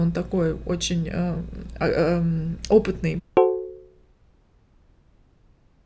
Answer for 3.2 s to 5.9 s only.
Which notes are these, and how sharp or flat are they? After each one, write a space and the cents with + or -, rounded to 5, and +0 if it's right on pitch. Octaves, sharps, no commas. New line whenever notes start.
F#4 +0 A4 -10 C5 +0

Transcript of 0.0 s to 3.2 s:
он такой очень э, э, опытный